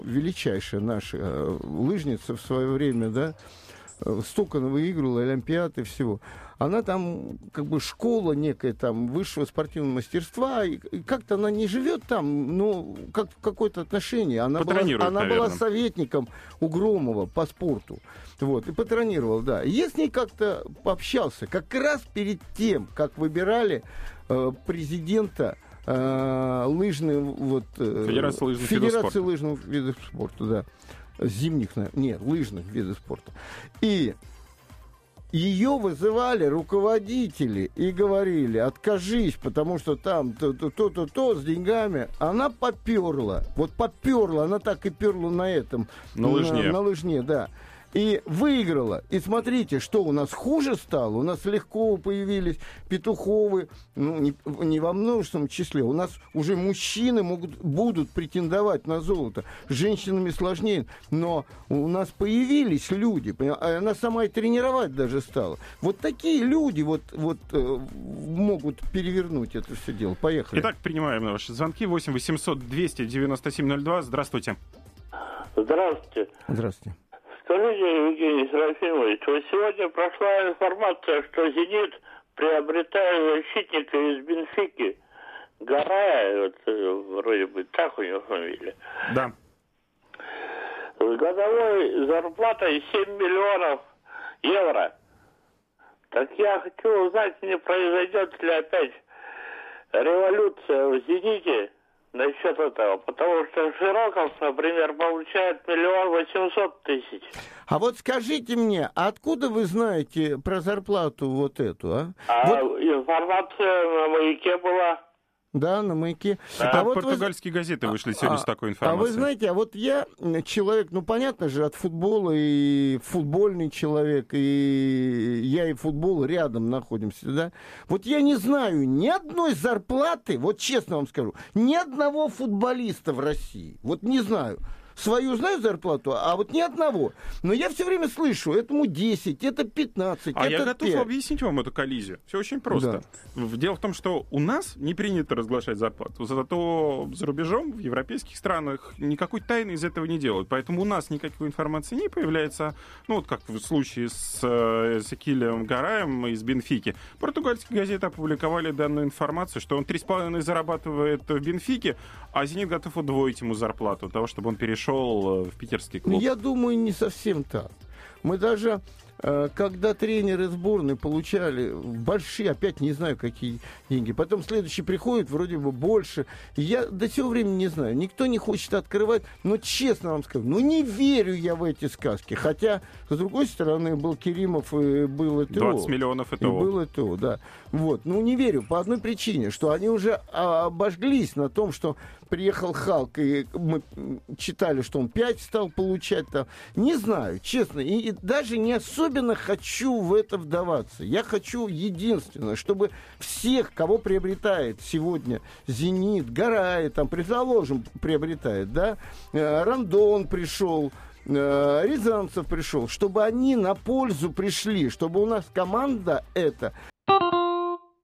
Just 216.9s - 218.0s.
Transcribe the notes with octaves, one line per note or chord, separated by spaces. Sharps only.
G4
F4
F4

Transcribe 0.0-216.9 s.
величайшая наша а, лыжница в свое время, да, э, столько она выиграла, Олимпиад и всего. Она там, как бы, школа некая там высшего спортивного мастерства, и, и как-то она не живет там, ну, как в какое-то отношение. Она, была, она была советником у Громова по спорту. Вот, и патронировал, да. Я с ней как-то пообщался, как раз перед тем, как выбирали э, президента э, лыжной вот э, Федерации лыжных Федерации лыжных видов спорта, да. Зимних, на- нет, лыжных видов спорта. И ее вызывали руководители и говорили, откажись, потому что там то-то, то-то, то с деньгами. Она поперла. Вот поперла, она так и перла на этом. На лыжне. На, лыжне, да. И выиграла. И смотрите, что у нас хуже стало. У нас легко появились Петуховы, ну, не, не во множественном числе. У нас уже мужчины могут, будут претендовать на золото. С женщинами сложнее. Но у нас появились люди. поня- а Она сама и тренировать даже стала. Вот такие люди вот, вот, э, могут перевернуть это все дело. Поехали. Итак, принимаем ваши звонки. 8 800 297 02. Здравствуйте. Здравствуйте. Здравствуйте. Скажите, Евгений Серафимович, вот сегодня прошла информация, что «Зенит» приобретает защитника из Бенфики. Гарая, вот, э, вроде бы так у него фамилия. Да. С годовой зарплатой 7 миллионов евро. Так я хочу узнать, не произойдет ли опять революция в «Зените» насчет этого. Потому что Широков, например, получает миллион восемьсот тысяч. А вот скажите мне, откуда вы знаете про зарплату вот эту, а? А Вот, информация на маяке была. Да, на маяке. Это А вот вы- португальские газеты вышли сегодня а, с такой А информацией. вы знаете, а вот я человек, ну понятно же, от футбола и футбольный человек, и я и футбол рядом находимся, да. Вот я не знаю ни одной зарплаты, вот честно вам скажу, ни одного футболиста в России. Вот не знаю. Свою знаю зарплату, а вот ни одного. Но я все время слышу, этому 10, это 15, А это я готов 5. объяснить вам эту коллизию. Все очень просто. В- Дело в том, что у нас не принято разглашать зарплату. Зато за рубежом, в европейских странах, никакой тайны из этого не делают. Поэтому у нас никакой информации не появляется. Ну, вот как в случае с э, Секилем Гараем из Бенфики. Португальские газеты опубликовали данную информацию, что он 3,5 зарабатывает в Бенфике, а «Зенит» готов удвоить ему зарплату, того, чтобы он перешел э, в питерский Ну, клуб. я думаю, не совсем так. Мы даже, когда тренеры сборной получали большие, опять не знаю, какие деньги, потом следующий приходит, вроде бы больше. Я до сего времени не знаю. Никто не хочет открывать, но честно вам скажу, ну не верю я в эти сказки. Хотя, с другой стороны, был Керимов и был ТО. 20 миллионов И это было то, да. Вот. Ну, не верю по одной причине, что они уже а, обожглись на том, что приехал Халк, и мы читали, что он 5 стал получать там. Не знаю, честно. И, и даже не особенно хочу в это вдаваться. Я хочу единственное, чтобы всех, кого приобретает сегодня «Зенит», «Гарай», там, предположим, приобретает, да, э, Рандон пришел, э, Рязанцев пришел, чтобы они на пользу пришли, чтобы у нас команда эта